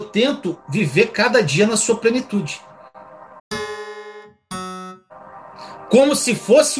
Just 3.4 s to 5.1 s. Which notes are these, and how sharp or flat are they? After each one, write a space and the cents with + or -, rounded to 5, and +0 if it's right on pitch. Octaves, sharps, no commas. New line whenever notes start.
G#3 +0 G#4 +45 D5 -40
F#3 +0 C#6 +0